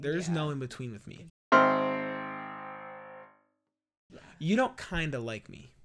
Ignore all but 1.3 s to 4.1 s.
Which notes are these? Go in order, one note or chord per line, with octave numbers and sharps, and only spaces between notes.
G#1 C4 E5 C6 F6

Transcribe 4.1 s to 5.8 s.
Yeah. You don't kind of like me.